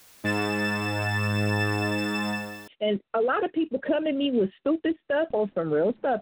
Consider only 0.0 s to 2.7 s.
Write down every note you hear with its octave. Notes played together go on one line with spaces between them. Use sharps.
G#2 A6 E7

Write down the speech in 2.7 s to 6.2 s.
And a lot of people come at me with stupid stuff or some real stuff.